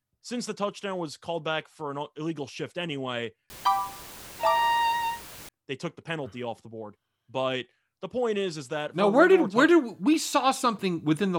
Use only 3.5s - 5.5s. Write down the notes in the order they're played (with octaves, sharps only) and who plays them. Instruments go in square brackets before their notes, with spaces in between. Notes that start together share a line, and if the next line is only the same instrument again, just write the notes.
[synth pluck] G5 B5 D6
[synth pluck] E5 A5 D6 [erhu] A#5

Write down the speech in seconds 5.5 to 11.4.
they took the penalty off the board. But the point is, is that Now, where did where did we saw something within the